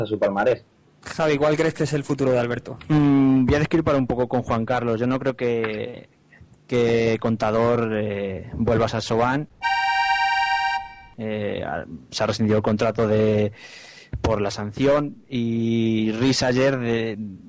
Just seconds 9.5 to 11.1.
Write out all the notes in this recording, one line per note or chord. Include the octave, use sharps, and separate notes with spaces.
G5 A#5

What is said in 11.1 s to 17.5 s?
Eh, se ha rescindido el contrato de por la sanción y Riz ayer de,